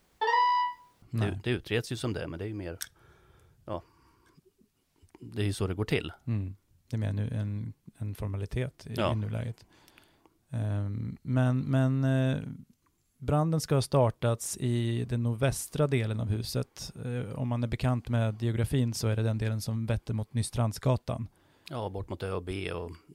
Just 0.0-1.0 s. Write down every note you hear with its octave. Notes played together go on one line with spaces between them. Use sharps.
A5
A#5
B5